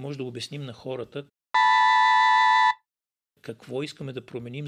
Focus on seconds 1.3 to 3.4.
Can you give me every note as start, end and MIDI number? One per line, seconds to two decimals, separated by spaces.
1.55 2.70 81
1.55 2.70 83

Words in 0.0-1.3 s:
може да обясним на хората